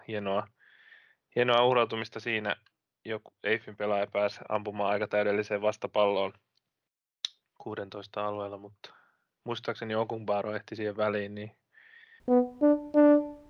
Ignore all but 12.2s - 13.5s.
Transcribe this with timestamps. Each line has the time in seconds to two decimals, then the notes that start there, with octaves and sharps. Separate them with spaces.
12.28 B3
12.62 D4
12.95 D4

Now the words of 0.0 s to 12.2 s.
Hienoa, hienoa uhrautumista siinä. Joku Eiffin pelaaja pääsi ampumaan aika täydelliseen vastapalloon 16 alueella, mutta muistaakseni Okunbaro ehti siihen väliin, niin